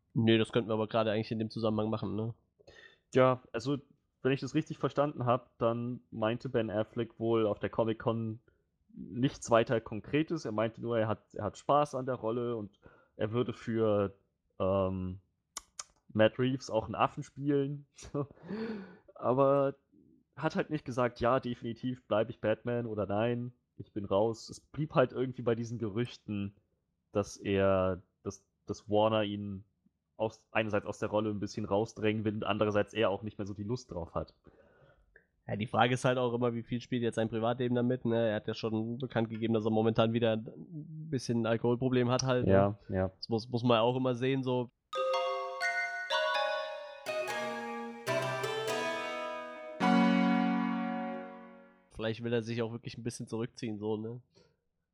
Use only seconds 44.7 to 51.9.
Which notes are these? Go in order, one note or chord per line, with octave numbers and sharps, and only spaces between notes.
G4 C5 D#6
F5 A#5 C#6
F5 F#6 A#6 C7
C#5 D#5 A#5 B5 C#6 F#6
C#5 D5 G#5
F#4 D#5
A#3 A#4 G#5
C3 G3 E4
G4
A4
B3 D#4 E4
F#3 A#3 C#4 F#5 B5